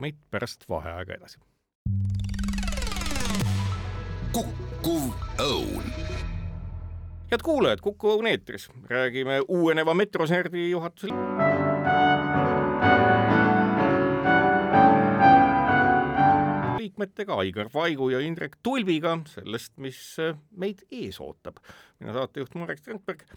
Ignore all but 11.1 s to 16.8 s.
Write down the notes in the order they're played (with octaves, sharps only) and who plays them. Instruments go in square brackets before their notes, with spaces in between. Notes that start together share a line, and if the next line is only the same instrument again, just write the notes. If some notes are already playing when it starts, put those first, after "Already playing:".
Already playing: [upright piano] G2 F#3 B3
[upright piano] G1 F#2 D3 G3 [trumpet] E5
[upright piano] E1 D2 D3 [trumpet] F#5
[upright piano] E1 D2 D3 F#3 B3
[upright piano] A1 A2 G3 B3 F#4 [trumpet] F#5
[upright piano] G2 E3 A3 [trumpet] F#5
[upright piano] D2 C#3 F#3
[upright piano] G2 E3 G3 [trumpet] F#5
[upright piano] A1 G2 D3 A3 C#4 [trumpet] G5
[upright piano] C#2 C#3 E3 B3 [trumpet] G5
[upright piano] D2 C#3 F#3 B3 [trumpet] F#5
[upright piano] G1 G2 D3 [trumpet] G5
[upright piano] B2